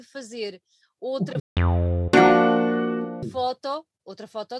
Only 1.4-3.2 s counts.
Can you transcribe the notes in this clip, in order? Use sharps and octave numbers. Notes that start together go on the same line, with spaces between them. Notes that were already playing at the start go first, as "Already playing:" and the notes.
F2
F3 A#3 D4 F#4 F#5